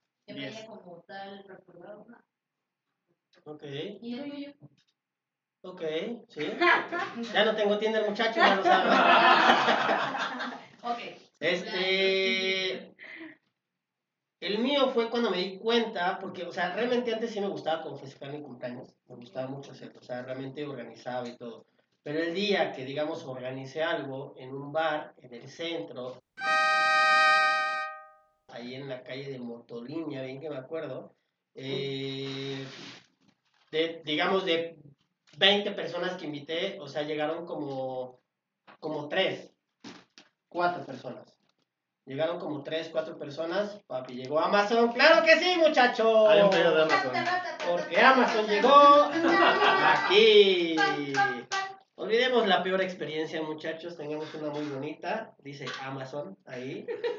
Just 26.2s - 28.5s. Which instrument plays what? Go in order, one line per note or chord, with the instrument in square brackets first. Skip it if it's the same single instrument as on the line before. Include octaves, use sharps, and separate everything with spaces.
[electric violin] D#5 G5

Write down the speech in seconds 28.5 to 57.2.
ahí en la calle de Motolinia, bien que me acuerdo, eh, de, digamos, de 20 personas que invité, o sea, llegaron como, como 3, 4 personas. Llegaron como 3, 4 personas, papi, llegó Amazon, claro que sí, muchachos. Hay un pedido de Amazon. Porque Amazon llegó aquí. Olvidemos la peor experiencia, muchachos. Tengamos una muy bonita. Dice Amazon ahí.